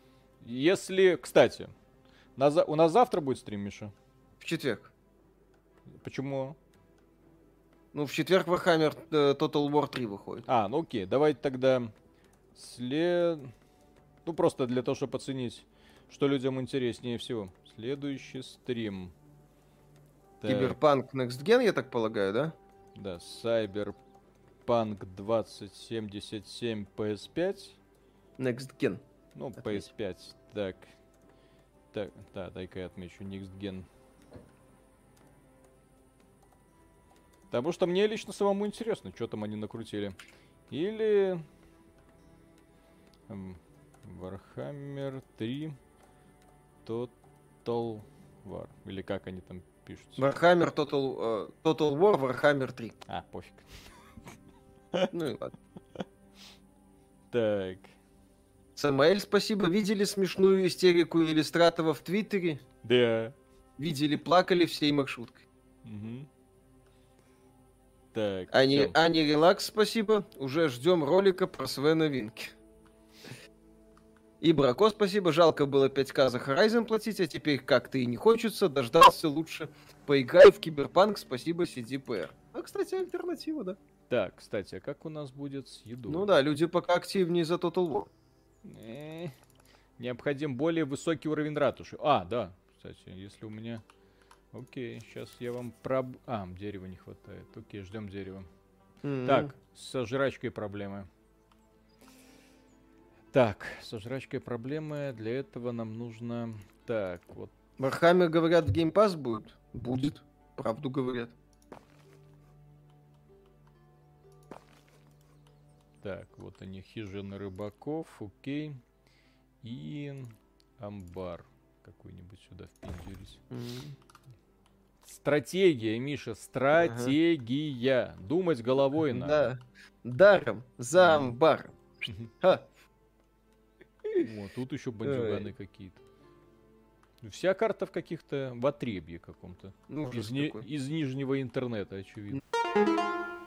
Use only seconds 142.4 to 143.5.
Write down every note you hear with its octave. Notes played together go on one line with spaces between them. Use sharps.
A#4
F4
G#3
E4
F4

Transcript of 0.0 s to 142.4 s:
Если, кстати, на, у нас завтра будет стрим, Миша? В четверг. Почему? Ну, в четверг Warhammer э, Total War 3 выходит. А, ну окей, давайте тогда след... Ну, просто для того, чтобы оценить, что людям интереснее всего. Следующий стрим. Киберпанк Next Gen, я так полагаю, да? Да, Cyberpunk 2077 PS5. Next Gen. Ну, Отметь. PS5, так. Так, да, дай-ка я отмечу Next Gen. Потому что мне лично самому интересно, что там они накрутили. Или... Warhammer 3 Total War. Или как они там пишутся? Warhammer Total, uh, Total War Warhammer 3. А, пофиг. Ну и ладно. Так. Самаэль, спасибо. Видели смешную истерику иллюстратора в Твиттере? Да. Видели, плакали всей маршруткой. Угу. Так. Ани, Ани Релакс, спасибо. Уже ждем ролика про Свена Винки. И Брако, спасибо. Жалко было 5к за Horizon платить, а теперь как-то и не хочется. Дождался лучше. Поиграй в Киберпанк, спасибо CDPR. А, кстати, альтернатива, да. Так, кстати, а как у нас будет с едой? Ну да, люди пока активнее за Total War. Э, необходим более высокий уровень ратуши. А, да, кстати, если у меня... Окей, сейчас я вам про... А, дерева не хватает. Окей, ждем дерева. Mm-hmm. Так, с жрачкой проблемы. Так, со жрачкой проблемы. Для этого нам нужно... Так, вот. Warhammer, говорят, в Pass будет? Будет. Правду говорят. Так, вот они, хижины рыбаков, окей. И амбар какой-нибудь сюда впендюрить. Mm-hmm. Стратегия, Миша, стратегия. Ага. Думать головой надо. Да. Даром, за амбаром. Вот, тут еще бандюганы какие-то. Вся карта в каких-то в отребье каком-то. Ну, из, не, из нижнего интернета, очевидно.